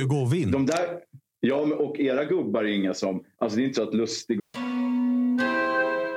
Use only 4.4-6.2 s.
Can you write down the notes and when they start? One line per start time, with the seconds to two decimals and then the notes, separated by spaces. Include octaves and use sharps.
4.54 A#3 B3 C#4
5.38 E4 G4 G#4 C5 G5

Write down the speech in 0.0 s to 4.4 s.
ju gå och vinn. De där, ja, men- och era gubbar är inga som... Alltså det är inte så att Lustig